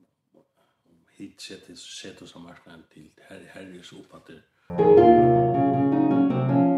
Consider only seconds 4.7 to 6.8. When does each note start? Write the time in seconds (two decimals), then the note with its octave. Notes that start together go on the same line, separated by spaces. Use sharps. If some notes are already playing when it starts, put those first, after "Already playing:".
Already playing: F2
4.78 D#3 G#4
4.97 D#2 F4
5.16 C3
5.35 F#3
5.54 C#3
5.73 C#3
5.92 F#3 D#4
6.11 F#3 C#4
6.30 C3 C4
6.48 F3 C#4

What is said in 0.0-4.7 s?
om om hit sätter sätter som marknaden til. Her, her er så oppfatter